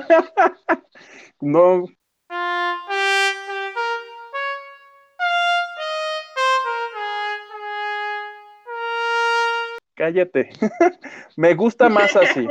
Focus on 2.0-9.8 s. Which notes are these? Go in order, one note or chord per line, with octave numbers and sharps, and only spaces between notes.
F4
G4
G4
A#4
C#5
F5
D#5
C5
A#4
G#4
G#4
A#4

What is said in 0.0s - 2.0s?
No,